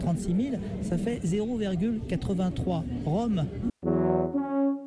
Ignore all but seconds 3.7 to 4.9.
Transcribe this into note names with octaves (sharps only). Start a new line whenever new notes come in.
E2 F#3
C#4